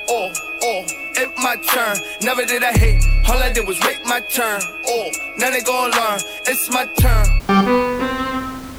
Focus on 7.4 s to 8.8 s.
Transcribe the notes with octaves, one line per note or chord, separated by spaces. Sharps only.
G3
B3
C4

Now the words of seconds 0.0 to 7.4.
Oh, oh, it's my turn. Never did I hate. All I did was wait my turn. Oh, now they gon' learn. It's my turn.